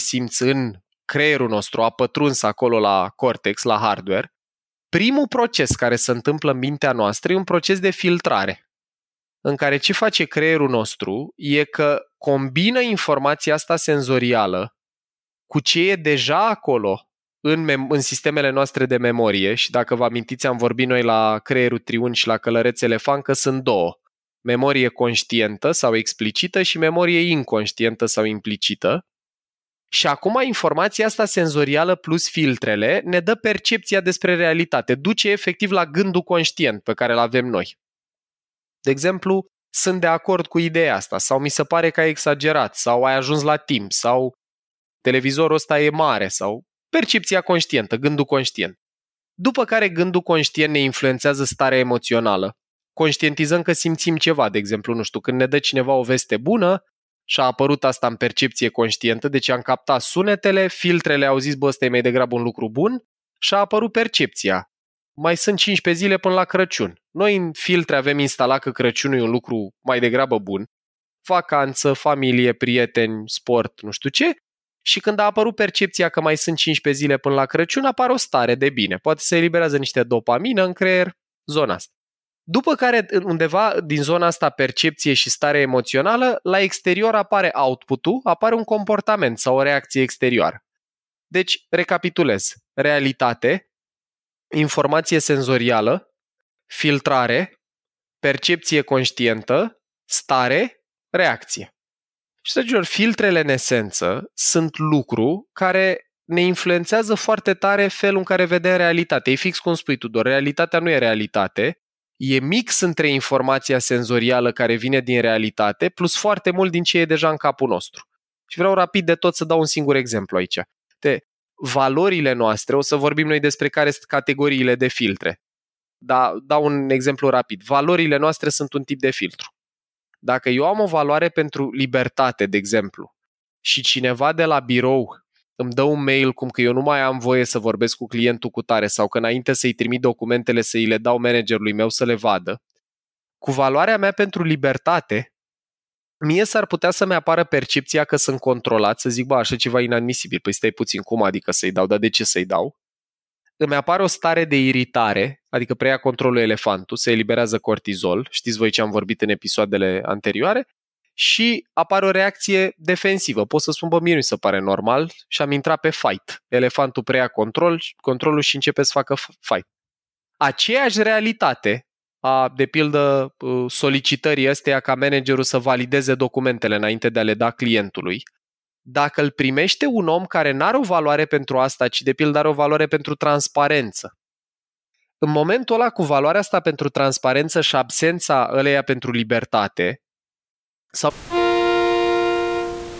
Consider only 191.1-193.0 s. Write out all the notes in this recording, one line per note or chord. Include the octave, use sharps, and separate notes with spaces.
F4 A#4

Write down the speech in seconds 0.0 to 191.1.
simț în creierul nostru, a pătruns acolo la cortex, la hardware, primul proces care se întâmplă în mintea noastră e un proces de filtrare, în care ce face creierul nostru e că combină informația asta senzorială cu ce e deja acolo în, mem- în sistemele noastre de memorie și dacă vă amintiți am vorbit noi la creierul triun și la călăreț elefant că sunt două. Memorie conștientă sau explicită și memorie inconștientă sau implicită și acum informația asta senzorială plus filtrele ne dă percepția despre realitate, duce efectiv la gândul conștient pe care îl avem noi. De exemplu, sunt de acord cu ideea asta sau mi se pare că ai exagerat sau ai ajuns la timp sau televizorul ăsta e mare sau percepția conștientă, gândul conștient. După care gândul conștient ne influențează starea emoțională. Conștientizăm că simțim ceva, de exemplu, nu știu, când ne dă cineva o veste bună, și a apărut asta în percepție conștientă, deci am captat sunetele, filtrele au zis, bă, ăsta e mai degrabă un lucru bun și a apărut percepția. Mai sunt 15 zile până la Crăciun. Noi în filtre avem instalat că Crăciunul e un lucru mai degrabă bun. Vacanță, familie, prieteni, sport, nu știu ce. Și când a apărut percepția că mai sunt 15 zile până la Crăciun, apare o stare de bine. Poate se eliberează niște dopamină în creier, zona asta. După care, undeva din zona asta percepție și stare emoțională, la exterior apare output-ul, apare un comportament sau o reacție exterioară. Deci, recapitulez. Realitate, informație senzorială, filtrare, percepție conștientă, stare, reacție. Și, dragilor, filtrele în esență sunt lucru care ne influențează foarte tare felul în care vedem realitate. E fix cum spui tu, doar realitatea nu e realitate, e mix între informația senzorială care vine din realitate plus foarte mult din ce e deja în capul nostru. Și vreau rapid de tot să dau un singur exemplu aici. De valorile noastre, o să vorbim noi despre care sunt categoriile de filtre. Da, dau un exemplu rapid. Valorile noastre sunt un tip de filtru. Dacă eu am o valoare pentru libertate, de exemplu, și cineva de la birou îmi dă un mail cum că eu nu mai am voie să vorbesc cu clientul cu tare sau că înainte să-i trimit documentele să îi le dau managerului meu să le vadă, cu valoarea mea pentru libertate, mie s-ar putea să-mi apară percepția că sunt controlat, să zic, bă, așa ceva inadmisibil, păi stai puțin, cum adică să-i dau, dar de ce să-i dau? Îmi apare o stare de iritare, adică preia controlul elefantul, se eliberează cortizol, știți voi ce am vorbit în episoadele anterioare, și apare o reacție defensivă. Pot să spun, bă, mie nu se pare normal și am intrat pe fight. Elefantul preia control, controlul și începe să facă fight. Aceeași realitate a, de pildă, uh, solicitării astea ca managerul să valideze documentele înainte de a le da clientului, dacă îl primește un om care nu are o valoare pentru asta, ci de pildă are o valoare pentru transparență, în momentul ăla cu valoarea asta pentru transparență și absența ăleia pentru libertate, sau